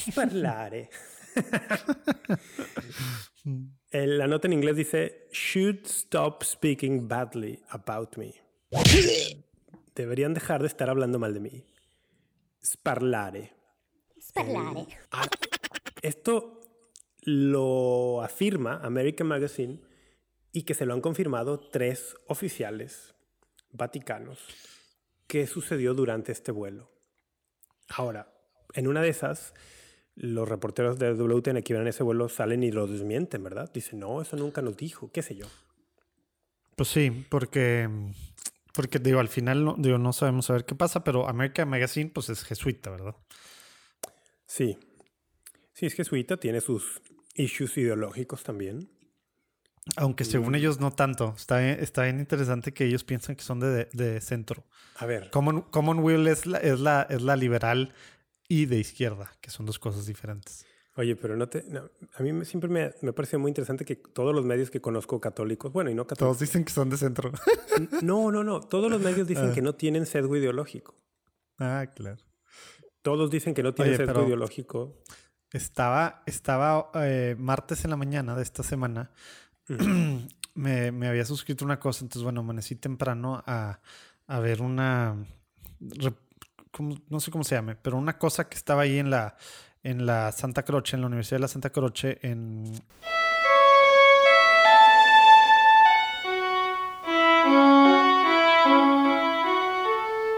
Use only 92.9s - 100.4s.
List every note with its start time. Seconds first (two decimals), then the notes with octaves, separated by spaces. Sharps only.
93.05 E5
93.45 C#5
93.85 C#5
94.25 E5
94.65 A5
95.44 A5
95.85 F#5
96.25 F#4
97.05 E4
97.45 C#4
97.85 F#4
98.25 E4
98.65 C#4
99.05 E4
99.45 F#4
99.85 A4